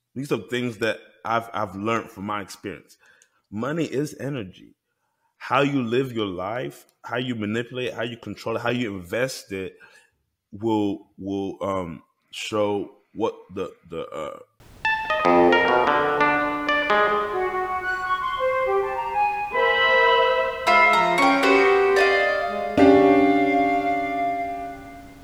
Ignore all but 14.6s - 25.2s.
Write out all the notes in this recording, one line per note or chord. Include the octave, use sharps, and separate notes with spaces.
A5
D#5
F2
A#4
B2
D3
D4
D5
G#3
F#4
F#4
F#6
C#6
C6
C5
G4
A5
A#5
G#5
A#4 C5 E5 B5
G#3 F4 E5 B5
F3 A#5
C#4 G5 C#6
B3 F#4 G4 C5
D5 D#5 F5
G#3
C#4 D4 G4 F5